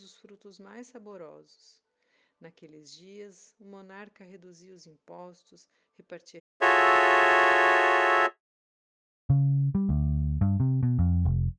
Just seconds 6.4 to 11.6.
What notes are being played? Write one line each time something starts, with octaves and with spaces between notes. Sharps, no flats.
F4 F#4 G#4 A4 C#5 E5
C#3
G3
D2
G2
C3
B2
F2
F1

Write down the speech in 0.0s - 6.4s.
os frutos mais saborosos. Naqueles dias, o monarca reduzia os impostos, repartia